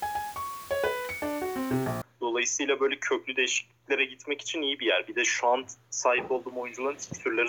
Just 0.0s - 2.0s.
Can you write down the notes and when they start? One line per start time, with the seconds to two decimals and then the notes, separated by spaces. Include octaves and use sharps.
0.02 G#5
0.15 G#5
0.36 C#6
0.71 C#5
0.84 B4
1.09 C#7
1.22 D4
1.41 F#4
1.56 C4
1.71 C3
1.86 A#1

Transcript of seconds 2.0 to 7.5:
Dolayısıyla böyle köklü değişikliklere gitmek için iyi bir yer. Bir de şu an sahip olduğum oyuncuların fikstürleri